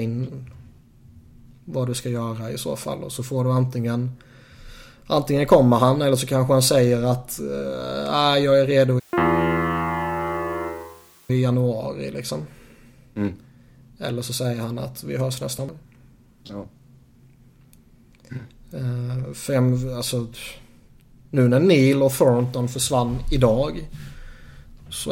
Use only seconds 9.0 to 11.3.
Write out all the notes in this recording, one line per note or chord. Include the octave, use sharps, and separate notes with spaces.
E2 F4